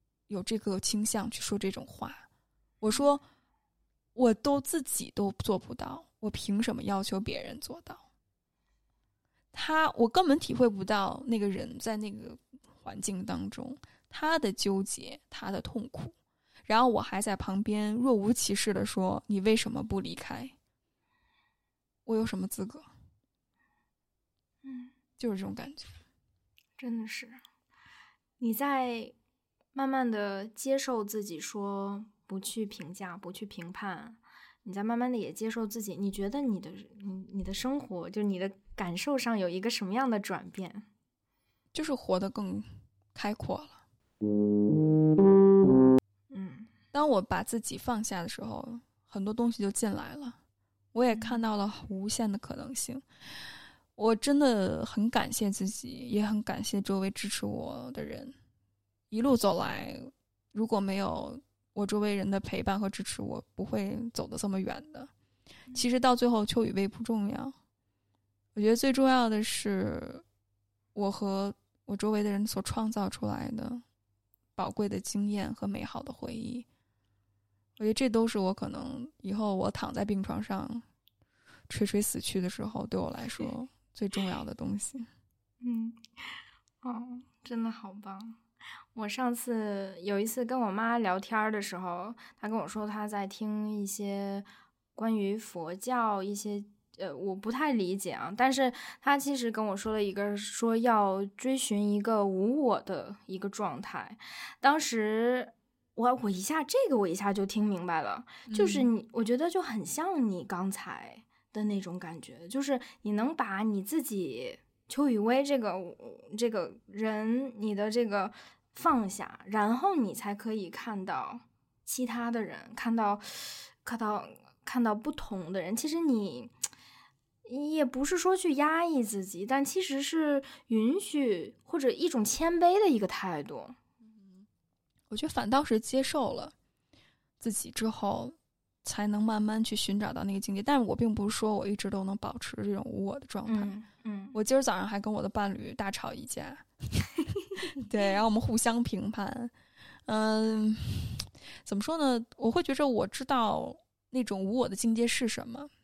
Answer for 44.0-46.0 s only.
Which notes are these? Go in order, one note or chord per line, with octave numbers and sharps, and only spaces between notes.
G#2
D#3
G3
C3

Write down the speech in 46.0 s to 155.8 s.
嗯，当我把自己放下的时候，很多东西就进来了。我也看到了无限的可能性。我真的很感谢自己，也很感谢周围支持我的人。一路走来，如果没有我周围人的陪伴和支持，我不会走得这么远的。其实到最后，秋雨薇不重要。我觉得最重要的是我和我周围的人所创造出来的。宝贵的经验和美好的回忆，我觉得这都是我可能以后我躺在病床上垂垂死去的时候，对我来说最重要的东西。嗯，哦，真的好棒！我上次有一次跟我妈聊天的时候，她跟我说她在听一些关于佛教一些。呃，我不太理解啊，但是他其实跟我说了一个，说要追寻一个无我的一个状态。当时我我一下这个我一下就听明白了，就是你，我觉得就很像你刚才的那种感觉，就是你能把你自己邱雨薇这个这个人，你的这个放下，然后你才可以看到其他的人，看到看到看到不同的人。其实你。也不是说去压抑自己，但其实是允许或者一种谦卑的一个态度。嗯，我觉得反倒是接受了自己之后，才能慢慢去寻找到那个境界。但是我并不是说我一直都能保持这种无我的状态。嗯，我今儿早上还跟我的伴侣大吵一架，对，然后我们互相评判。嗯，怎么说呢？我会觉着我知道那种无我的境界是什么。